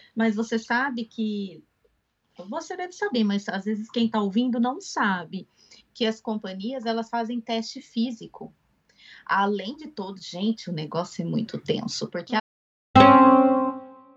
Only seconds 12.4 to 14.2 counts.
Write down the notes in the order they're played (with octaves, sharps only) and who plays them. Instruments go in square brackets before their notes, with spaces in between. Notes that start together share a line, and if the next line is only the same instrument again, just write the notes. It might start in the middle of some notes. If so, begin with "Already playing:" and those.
[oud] C4 C#4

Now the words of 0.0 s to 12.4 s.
mas você sabe que. Você deve saber, mas às vezes quem está ouvindo não sabe que as companhias elas fazem teste físico Além de tudo, gente, o negócio é muito tenso, porque uhum.